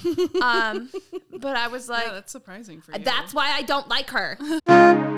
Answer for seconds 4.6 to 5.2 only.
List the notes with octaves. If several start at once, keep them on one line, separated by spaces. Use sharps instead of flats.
C#3 G#3 D#4 F4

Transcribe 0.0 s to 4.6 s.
um, but I was like yeah, that's surprising for you. that's why I don't like her.